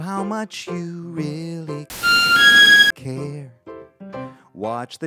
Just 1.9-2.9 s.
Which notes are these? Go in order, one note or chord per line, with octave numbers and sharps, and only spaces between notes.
F6
G#6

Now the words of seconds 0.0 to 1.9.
how much you really